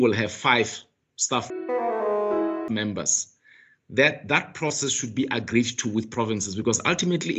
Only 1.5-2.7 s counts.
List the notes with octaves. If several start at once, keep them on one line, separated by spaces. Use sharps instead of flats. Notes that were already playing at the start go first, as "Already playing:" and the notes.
Already playing: E4 F#4
B3
A#3
A3
G#3
E4 F#4